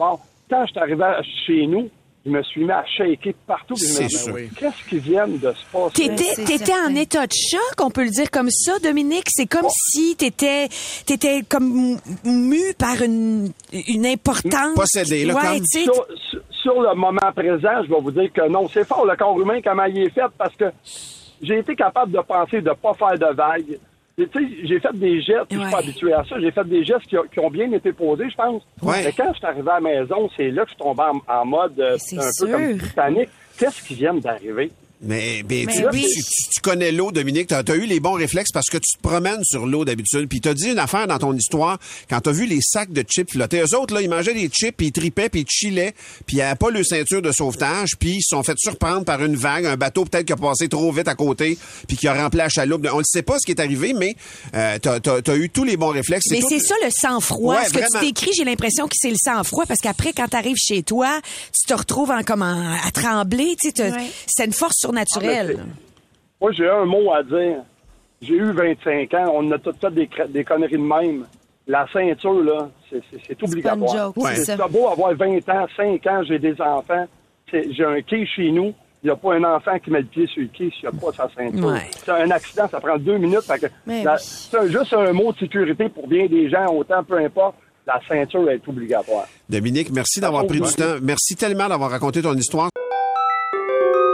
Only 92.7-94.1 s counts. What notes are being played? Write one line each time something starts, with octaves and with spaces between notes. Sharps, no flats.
B4
G5
E6
B6
G4
C5
F#4
D#6